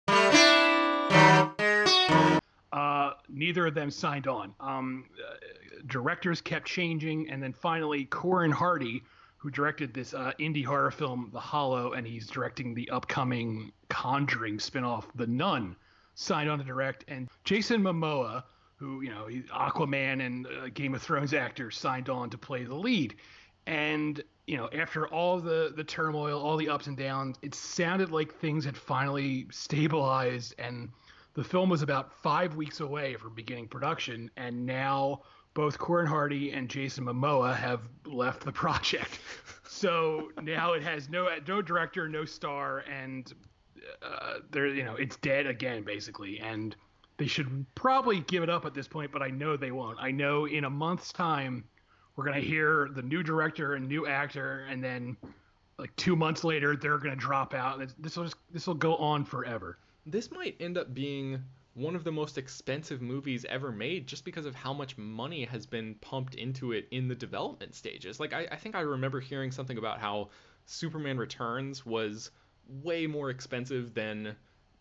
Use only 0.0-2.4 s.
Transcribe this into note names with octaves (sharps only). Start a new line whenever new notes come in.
G3 A3
C4 D4 E4
D#3 F#3 G3
G#3
F#4
F2 D#3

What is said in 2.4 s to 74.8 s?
Uh, neither of them signed on. Um, uh, directors kept changing, and then finally, Corin Hardy, who directed this uh, indie horror film, The Hollow, and he's directing the upcoming Conjuring spinoff, The Nun, signed on to direct. And Jason Momoa, who, you know, Aquaman and uh, Game of Thrones actor, signed on to play the lead. And, you know, after all the, the turmoil, all the ups and downs, it sounded like things had finally stabilized and the film was about five weeks away from beginning production. And now both Corin Hardy and Jason Momoa have left the project. so now it has no no director, no star, and uh, they're you know it's dead again basically. And they should probably give it up at this point, but I know they won't. I know in a month's time we're gonna hear the new director and new actor, and then like two months later they're gonna drop out. This will just this will go on forever. This might end up being one of the most expensive movies ever made just because of how much money has been pumped into it in the development stages. Like, I, I think I remember hearing something about how Superman Returns was way more expensive than